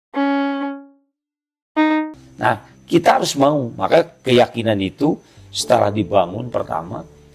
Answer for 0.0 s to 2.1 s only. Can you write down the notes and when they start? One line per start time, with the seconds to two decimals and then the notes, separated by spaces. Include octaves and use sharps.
0.15 C#4
1.76 D#4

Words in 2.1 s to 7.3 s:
Nah, kita harus mau. Maka keyakinan itu setelah dibangun pertama,